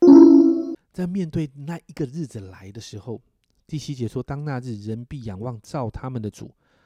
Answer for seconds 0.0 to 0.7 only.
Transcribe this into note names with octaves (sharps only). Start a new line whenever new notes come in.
F4
C#4
E4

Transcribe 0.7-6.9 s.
在面对那一个日子来的时候，第七节说：“当那日，人必仰望造他们的主，